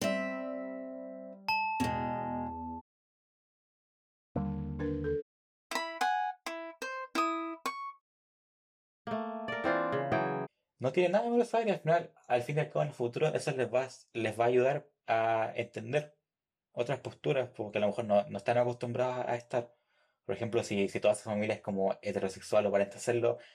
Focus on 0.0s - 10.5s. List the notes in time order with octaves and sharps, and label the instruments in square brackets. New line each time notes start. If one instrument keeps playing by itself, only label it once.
[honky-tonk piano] G3 [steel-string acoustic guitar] C4 E5
[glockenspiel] A5
[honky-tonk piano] E2 [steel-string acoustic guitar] B2 G#3
[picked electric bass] D#2 D3 A#3 [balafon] G3
[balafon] D4 A#4 B4
A4
[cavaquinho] E4 B5
F#5 G#5
E4
C5
E4 D#6
C#6
[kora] A3 A#3
A#4 D5
E3 C4 D4 F4
C#3
E3 F#3 G#4 G5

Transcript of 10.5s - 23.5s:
no tiene nada de malo saber y al final, al fin y al cabo, en el futuro, eso les va, les va a ayudar a entender otras posturas, porque a lo mejor no, no están acostumbrados a estar. Por ejemplo, si, si toda su familia es como heterosexual o aparenta hacerlo,